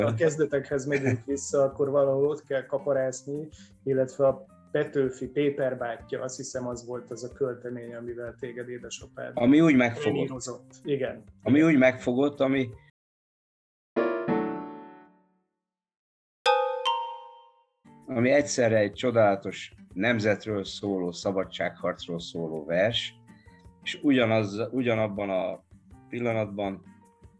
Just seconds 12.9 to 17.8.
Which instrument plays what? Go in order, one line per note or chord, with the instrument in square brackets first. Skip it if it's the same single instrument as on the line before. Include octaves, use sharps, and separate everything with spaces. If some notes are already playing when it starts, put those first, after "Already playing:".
[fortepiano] E4 F4 A#4 C#5 D5 E5
E3 F#3 A3 D4 A4
[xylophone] B4 C5 G#5 A5 D#6
A#5 C6